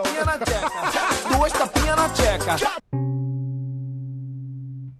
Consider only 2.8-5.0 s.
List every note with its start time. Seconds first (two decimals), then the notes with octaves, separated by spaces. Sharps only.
2.93 C3 C#4